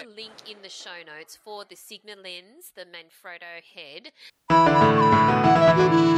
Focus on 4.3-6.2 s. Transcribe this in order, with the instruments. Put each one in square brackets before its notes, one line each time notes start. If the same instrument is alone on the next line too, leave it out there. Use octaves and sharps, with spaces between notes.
[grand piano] E3 E4 [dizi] B5
[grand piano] D3 D4
[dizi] B5
[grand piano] A2 A3
[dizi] C#6
B5
[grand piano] A2 A3
B2 B3
[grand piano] E3 E4 [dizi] F#5
[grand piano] E3 E4
[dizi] E5
[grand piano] E3 E4
[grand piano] D3 D4 [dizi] F#4
[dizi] E4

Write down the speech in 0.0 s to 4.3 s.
the link in the show notes for the Sigma lens, the Manfrotto head,